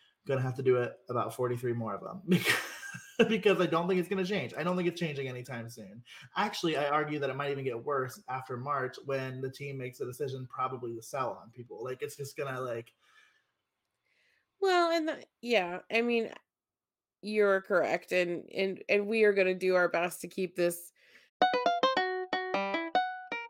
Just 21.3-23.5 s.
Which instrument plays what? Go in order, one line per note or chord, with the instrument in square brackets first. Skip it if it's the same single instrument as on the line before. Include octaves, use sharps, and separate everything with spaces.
[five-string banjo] F#5
B4
F5
C5
F#4
F#4
G3
E4
F#5
A#4